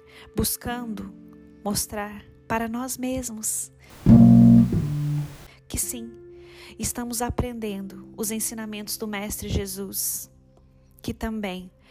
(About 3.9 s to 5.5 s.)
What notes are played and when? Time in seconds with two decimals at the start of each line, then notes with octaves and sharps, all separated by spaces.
4.06 B1 A#3
4.73 D3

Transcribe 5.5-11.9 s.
que sim, estamos aprendendo os ensinamentos do Mestre Jesus, que também